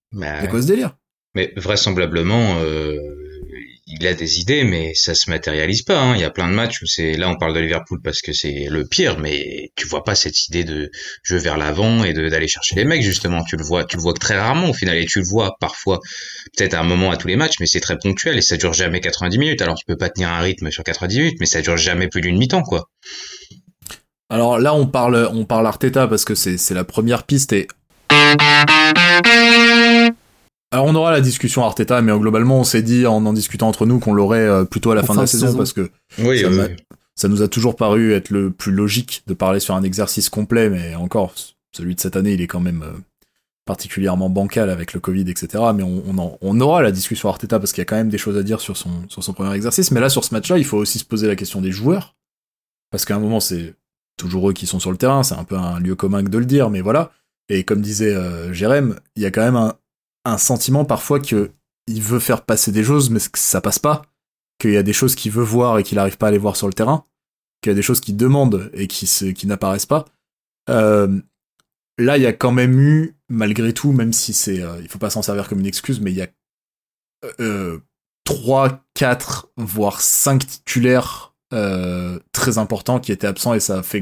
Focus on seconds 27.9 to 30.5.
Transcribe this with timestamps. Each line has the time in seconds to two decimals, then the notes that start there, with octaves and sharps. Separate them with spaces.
28.11 D3
28.40 D3
28.69 D#3
28.97 F3
29.26 A#3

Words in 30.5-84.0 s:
alors on aura la discussion Arteta, mais globalement on s'est dit en en discutant entre nous qu'on l'aurait euh, plutôt à la fin de la saison, parce que oui, ça, oui. ça, nous a toujours paru être le plus logique de parler sur un exercice complet, mais encore celui de cette année il est quand même euh, particulièrement bancal avec le Covid, etc. Mais on, on, on aura la discussion Arteta parce qu'il y a quand même des choses à dire sur son, sur son premier exercice. Mais là sur ce match-là, il faut aussi se poser la question des joueurs, parce qu'à un moment c'est toujours eux qui sont sur le terrain, c'est un peu un lieu commun que de le dire, mais voilà. Et comme disait euh, Jérém, il y a quand même un, sentiment parfois que il veut faire passer des choses, mais que ça passe pas. Qu'il y a des choses qu'il veut voir et qu'il n'arrive pas à les voir sur le terrain. Qu'il y a des choses qu'il demande et qui, n'apparaissent pas. Euh, là, il y a quand même eu, malgré tout, même si c'est, euh, il faut pas s'en servir comme une excuse, mais il y a euh, 3, 4, voire 5 titulaires euh, très important qui était absent et ça a fait